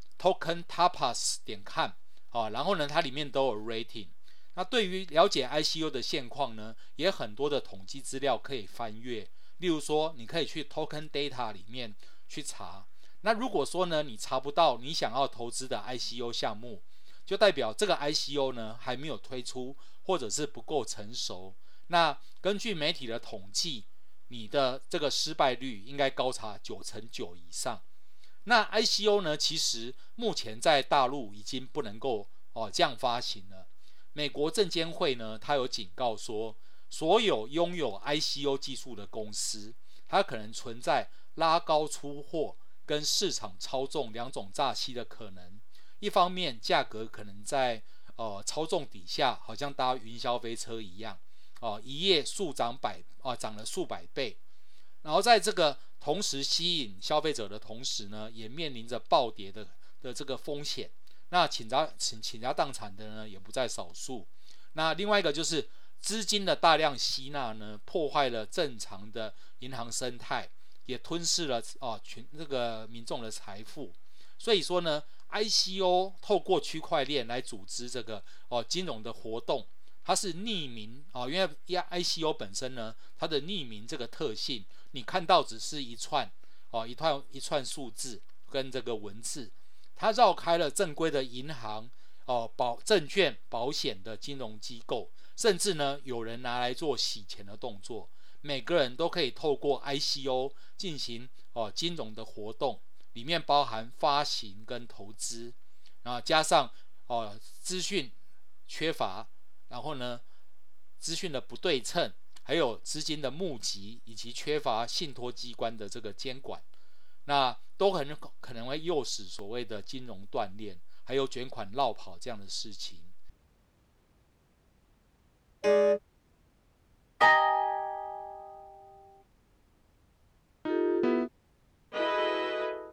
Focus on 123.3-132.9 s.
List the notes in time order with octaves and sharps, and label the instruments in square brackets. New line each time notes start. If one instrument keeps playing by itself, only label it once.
[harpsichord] G#3 D#4 G#4 [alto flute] D5
[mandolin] G4 D#5 G#5 A#5
[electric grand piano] D#4 [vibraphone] F4 G4 A4
[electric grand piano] B3 E4 E5
[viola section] E4 F#4 G#4 A4 B4 D#5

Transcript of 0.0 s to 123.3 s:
Token Tapas 点 com 哦，然后呢，它里面都有 rating。那对于了解 I C O 的现况呢，也很多的统计资料可以翻阅。例如说，你可以去 Token Data 里面 去查。那如果说呢，你查不到你想要投资的 I C O 项目，就代表这个 I C O 呢还没有推出，或者是不够成熟。那根据媒体的统计。你的这个失败率应该高达九成九以上。那 ICO 呢？其实目前在大陆已经不能够哦这样发行了。美国证监会呢，它有警告说，所有拥有 ICO 技术的公司，它可能存在拉高出货跟市场操纵两种诈欺的可能。一方面，价格可能在呃操纵底下，好像搭云霄飞车一样。哦，一夜数涨百啊，涨了数百倍，然后在这个同时吸引消费者的同时呢，也面临着暴跌的的这个风险。那倾家倾倾家荡产的呢，也不在少数。那另外一个就是资金的大量吸纳呢，破坏了正常的银行生态，也吞噬了哦群这个民众的财富。所以说呢，ICO 透过区块链来组织这个哦金融的活动。它是匿名啊，因为 ICO 本身呢，它的匿名这个特性，你看到只是一串 哦，一串一串数字跟这个文字，它绕开了正规的银行哦、保证券、保险的金融机构，甚至呢有人拿来做洗钱的动作，每个人都可以透过 ICO 进行哦金融的活动，里面包含发行跟投资，然后加上哦资讯缺乏。然后呢，资讯的不对称，还有资金的募集，以及缺乏信托机关的这个监管，那都很可能会诱使所谓的金融断链，还有卷款落跑这样的事情。